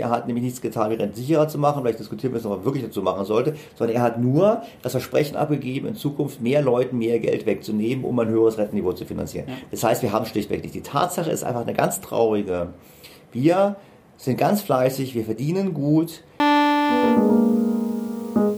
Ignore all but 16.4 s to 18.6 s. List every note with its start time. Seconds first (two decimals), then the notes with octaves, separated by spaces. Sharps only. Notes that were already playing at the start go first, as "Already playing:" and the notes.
Already playing: D4
16.89 B3
17.03 A#3
17.16 G#3
17.29 A#3
18.36 G#3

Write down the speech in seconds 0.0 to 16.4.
Er hat nämlich nichts getan, die Rente sicherer zu machen. Vielleicht diskutieren wir es, ob er wirklich dazu machen sollte. Sondern er hat nur das Versprechen abgegeben, in Zukunft mehr Leuten mehr Geld wegzunehmen, um ein höheres Rentenniveau zu finanzieren. Das heißt, wir haben schlichtweg nicht. Die Tatsache ist einfach eine ganz traurige. Wir sind ganz fleißig, wir verdienen gut,